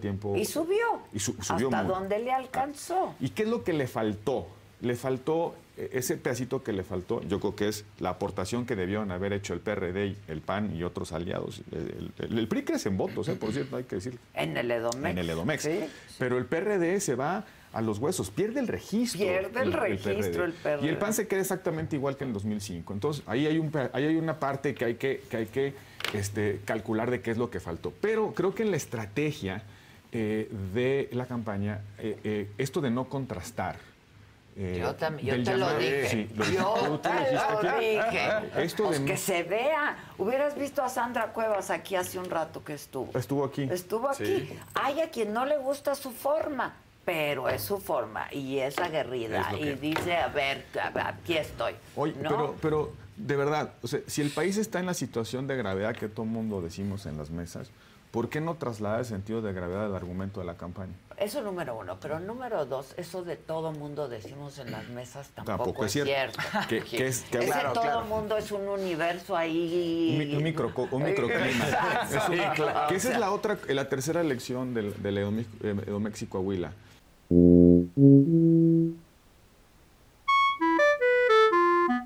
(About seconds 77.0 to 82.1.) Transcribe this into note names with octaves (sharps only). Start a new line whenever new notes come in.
F2
C#3
E3
C#6
E4
D5
B4
A4
F4
B3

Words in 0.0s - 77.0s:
tiempo. Y subió. Y su- subió ¿Hasta muy- dónde le alcanzó? ¿Y qué es lo que le faltó? Le faltó, eh, ese pedacito que le faltó, yo creo que es la aportación que debieron haber hecho el PRD, el PAN y otros aliados. El, el- el PRI crece en votos, eh, por cierto, hay que decirlo. En el Edomex. En el Edomex. Sí. Pero el PRD se va a los huesos, pierde el registro. Pierde el registro el PRD. Y el PAN se queda exactamente igual que en 2005. Entonces, ahí hay, un, ahí hay una parte que hay que, que, hay que este, calcular de qué es lo que faltó. Pero creo que en la estrategia eh, de la campaña, eh, esto de no contrastar. Eh, Yo también, yo te lo dije. Sí, lo dijiste. yo te lo dije. Esto Pues de que se vea. Hubieras visto a Sandra Cuevas aquí hace un rato que estuvo. Estuvo aquí. Estuvo aquí. Sí. Hay a quien no le gusta su forma, pero es su forma y es aguerrida. Es y dice, a ver, aquí estoy. Oye, ¿No? pero, pero de verdad, o sea, si el país está en la situación de gravedad que todo el mundo decimos en las mesas, ¿por qué no trasladar el sentido de gravedad del argumento de la campaña? Eso número uno. Pero número dos, eso de todo mundo decimos en las mesas tampoco, Tampoco es cierto. cierto. Que- que es- que- Ese Claro, todo claro. mundo es un universo ahí. Un, mi- un micro, un microclima. Es claro. que esa es la otra, la tercera elección del, del Edomex- eh, Edomex y Coahuila.